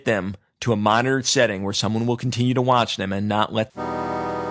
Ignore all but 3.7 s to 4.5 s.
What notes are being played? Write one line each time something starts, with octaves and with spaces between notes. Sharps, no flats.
E2 B2 G3 B3 D#4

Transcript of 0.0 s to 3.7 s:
them to a monitored setting where someone will continue to watch them and not let